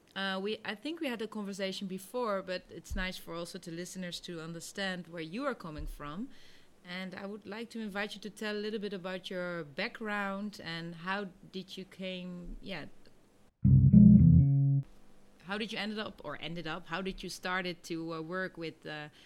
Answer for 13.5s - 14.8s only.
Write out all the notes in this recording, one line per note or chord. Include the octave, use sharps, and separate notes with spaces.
F#1 C2
B1 F3 G#3
F1 E2
C#3